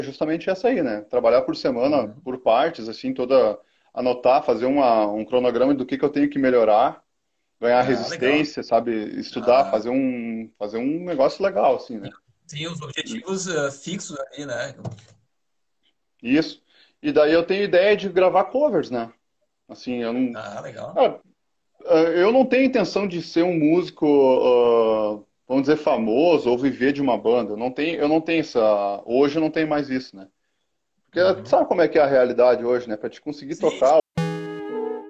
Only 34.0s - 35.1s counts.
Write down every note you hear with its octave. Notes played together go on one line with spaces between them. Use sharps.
E3 D#4 G#4
B3 A4 A#4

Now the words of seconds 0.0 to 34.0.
é justamente essa aí, né? Trabalhar por semana, uhum. por partes, assim, toda... Anotar, fazer uma, um cronograma do que, que eu tenho que melhorar, ganhar ah, resistência, legal. sabe? Estudar, ah. fazer, um, fazer um negócio legal, assim, né? Sim, os objetivos uh, fixos ali, né? Isso. E daí eu tenho ideia de gravar covers, né? Assim, eu não. Ah, legal. Ah, ah, eu não tenho intenção de ser um músico, uh, vamos dizer, famoso ou viver de uma banda. Eu não tenho, eu não tenho essa. Hoje eu não tenho mais isso, né? Porque uhum. sabe como é que é a realidade hoje, né? Pra te conseguir sim, tocar sim.